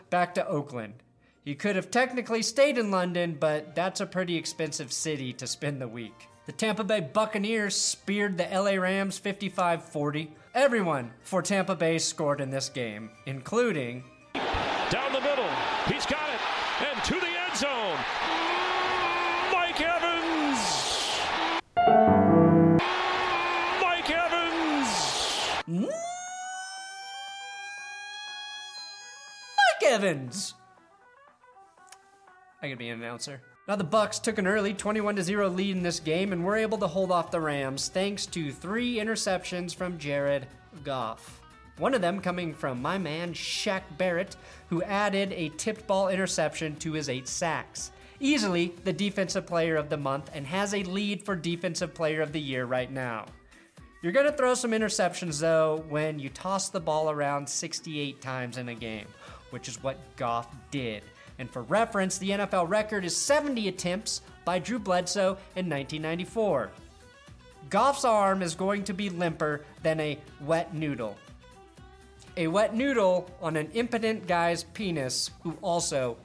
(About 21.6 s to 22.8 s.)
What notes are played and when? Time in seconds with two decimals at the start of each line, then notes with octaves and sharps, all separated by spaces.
21.77 F5
21.87 A3 E5 F#5
22.07 G2
22.28 E3
22.49 E3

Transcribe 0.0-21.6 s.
back to Oakland. He could have technically stayed in London, but that's a pretty expensive city to spend the week. The Tampa Bay Buccaneers speared the LA Rams 55 40. Everyone for Tampa Bay scored in this game, including. Down the middle, he's got it, and to the end zone. Mike Evans!